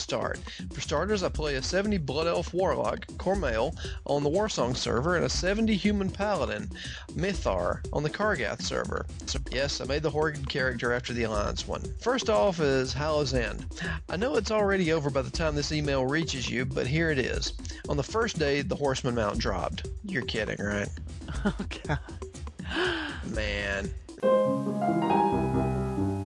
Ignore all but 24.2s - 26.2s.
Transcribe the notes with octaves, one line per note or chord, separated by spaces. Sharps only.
G#3 C5
C#3
G#3
F5
E3
A#5
G3 G#5
C2
C2
G3
G2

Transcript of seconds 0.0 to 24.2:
start. For starters, I play a 70 Blood Elf Warlock, Cormail, on the Warsong server, and a 70 Human Paladin, Mythar, on the Kargath server. So, yes, I made the Horde character after the Alliance one. First off is Hallow's End. I know it's already over by the time this email reaches you, but here it is. On the first day, the Horseman mount dropped. You're kidding, right? Oh, God. Man.